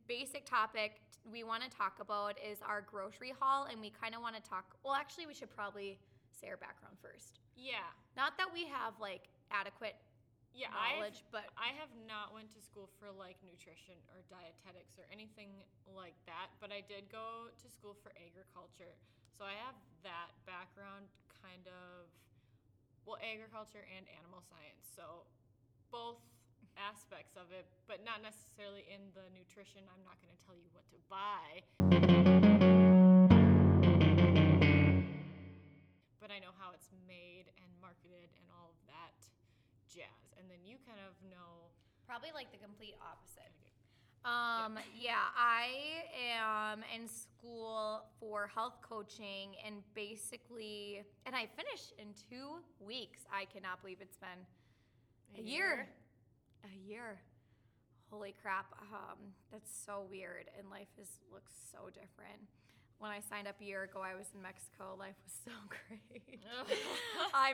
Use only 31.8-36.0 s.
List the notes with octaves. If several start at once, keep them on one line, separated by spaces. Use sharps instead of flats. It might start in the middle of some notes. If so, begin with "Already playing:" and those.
Already playing: F#2 D3
F3
F#3
F3
F#3
G#3
F#3
F#2 D3 A#3
F3
D#3
F3
D#3
D3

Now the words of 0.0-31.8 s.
basic topic we want to talk about is our grocery haul, and we kind of want to talk. Well, actually, we should probably say our background first. yeah. Not that we have like adequate Yeah, knowledge, I've, but I have not went to school for like nutrition or dietetics or anything like that, but I did go to school for agriculture. So I have that background kind of well, agriculture and animal science. So both aspects of it, but not necessarily in the nutrition. I'm not going to tell you what to buy,